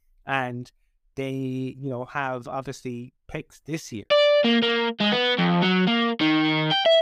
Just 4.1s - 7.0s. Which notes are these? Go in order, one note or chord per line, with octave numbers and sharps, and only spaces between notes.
D5
A#3
A#3
G#3
B3
F2
F#3
A#3
D#3
G5
E5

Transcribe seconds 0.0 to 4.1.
And they, you know, have obviously picks this year.